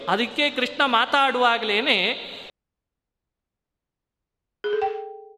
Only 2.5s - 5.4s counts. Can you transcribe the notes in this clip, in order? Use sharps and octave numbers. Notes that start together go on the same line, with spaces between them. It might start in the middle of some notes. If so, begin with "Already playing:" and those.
G#4
A4
G5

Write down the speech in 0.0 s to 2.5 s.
ಅದಕ್ಕೆ ಕೃಷ್ಣ ಮಾತಾಡುವಾಗಲೇ